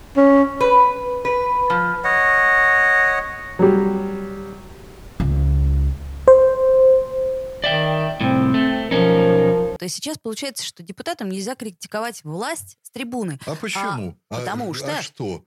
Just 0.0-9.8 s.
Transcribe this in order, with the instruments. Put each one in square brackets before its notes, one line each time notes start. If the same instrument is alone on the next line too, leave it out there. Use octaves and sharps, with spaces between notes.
[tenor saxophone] C#4
[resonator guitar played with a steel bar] B4
B4
F3
[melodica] C#5 D#5 F#5
[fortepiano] F#3 G3
[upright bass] C#2
[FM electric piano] C5
[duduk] D#3 [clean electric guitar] D5 E5 G5
[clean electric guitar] C2 A2 [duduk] C4
[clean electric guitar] A3
[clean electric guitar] B1 C#4 D#4 [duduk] F3 [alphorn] A#4